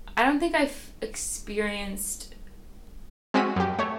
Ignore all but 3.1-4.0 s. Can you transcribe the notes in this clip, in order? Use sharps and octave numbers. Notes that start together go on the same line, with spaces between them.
G#3 C4 C#4 F#4 B6 D#7
F#2 G4
A3 C#5